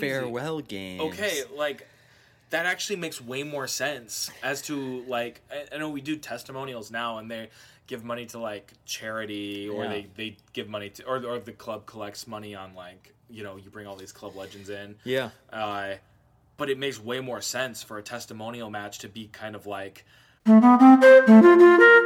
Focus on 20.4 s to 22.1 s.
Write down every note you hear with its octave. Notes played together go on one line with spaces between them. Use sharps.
A3
B3
C4
C5
A3
F4
F4
A#4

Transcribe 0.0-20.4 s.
farewell games. Okay, like that actually makes way more sense as to like I, I know we do testimonials now and they give money to like charity or Yeah. they, they give money to or, or the club collects money on like you know you bring all these club legends in Yeah. uh, but it makes way more sense for a testimonial match to be kind of like